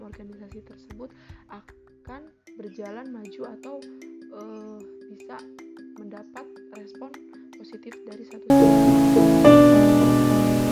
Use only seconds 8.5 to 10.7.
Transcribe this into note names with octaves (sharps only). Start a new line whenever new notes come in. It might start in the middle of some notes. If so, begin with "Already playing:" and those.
Already playing: C#3 C#4 C#5
E3 A3
C#3
E3 A3
B2 D4 D5
G#3
B2
G#3